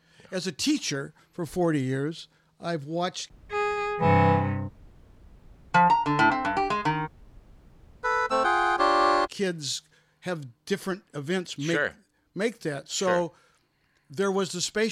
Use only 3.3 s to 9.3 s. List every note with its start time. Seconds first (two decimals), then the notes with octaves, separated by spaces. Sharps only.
3.51 G#4
4.00 G2 C3 E3
5.74 F3
5.90 A#5
6.06 D3
6.19 A2
6.31 C4
6.45 G2
6.57 G4
6.70 G#3
6.85 D#3
8.04 A4 B4
8.31 A3 C4 E6
8.44 F4 G#4 F#5 G5
8.79 D4 F4 G4 C#5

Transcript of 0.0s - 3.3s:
Yeah. As a teacher for 40 years, I've watched